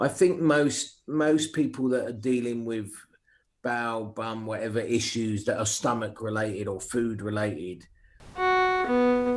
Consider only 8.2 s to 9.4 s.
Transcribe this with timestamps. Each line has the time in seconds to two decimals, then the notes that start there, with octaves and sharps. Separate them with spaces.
8.37 F#4
8.86 B3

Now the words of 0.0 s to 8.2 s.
I think most most people that are dealing with bowel, bum, whatever issues that are stomach related or food related,